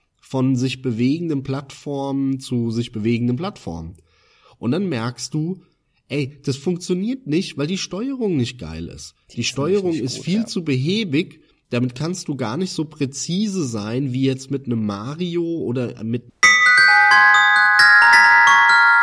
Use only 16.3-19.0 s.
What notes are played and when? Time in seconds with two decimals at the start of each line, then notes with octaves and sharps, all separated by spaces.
16.43 D#6 B6 C#7
16.66 F#6
16.78 G6
16.88 G#5
17.11 C6 G#6
17.34 D#6
17.56 F#6
17.79 F6 G#6 A#6
18.02 A#5
18.13 A6 B6
18.24 A#5
18.47 C#6
18.69 F6